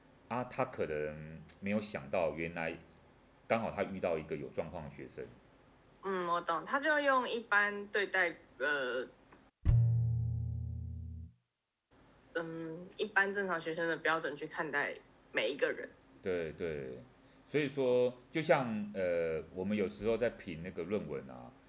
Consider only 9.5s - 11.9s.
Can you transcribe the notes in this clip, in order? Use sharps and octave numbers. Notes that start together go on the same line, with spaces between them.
E2 A#2